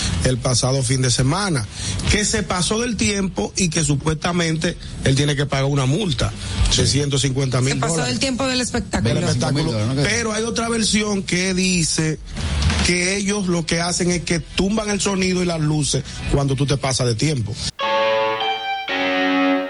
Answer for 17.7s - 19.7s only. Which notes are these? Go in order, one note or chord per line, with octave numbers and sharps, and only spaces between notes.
A4 C#5
G5
C#4 F#4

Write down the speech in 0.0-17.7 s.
el pasado fin de semana, que se pasó del tiempo y que supuestamente él tiene que pagar una multa de 150 mil Pasó el tiempo del espectáculo. del espectáculo. Pero hay otra versión que dice que ellos lo que hacen es que tumban el sonido y las luces cuando tú te pasas de tiempo.